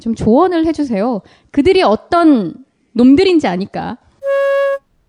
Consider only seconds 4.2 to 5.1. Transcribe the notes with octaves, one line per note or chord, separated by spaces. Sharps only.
C#5